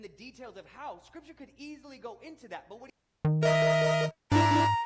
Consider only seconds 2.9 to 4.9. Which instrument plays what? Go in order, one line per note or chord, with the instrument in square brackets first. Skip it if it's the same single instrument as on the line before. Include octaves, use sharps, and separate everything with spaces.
[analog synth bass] D#3
[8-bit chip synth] A#4 D#5 [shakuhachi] E5
[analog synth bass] G#2 [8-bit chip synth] D4 E4 [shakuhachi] A#5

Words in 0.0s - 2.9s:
the details of how. Scripture could easily go into that, but what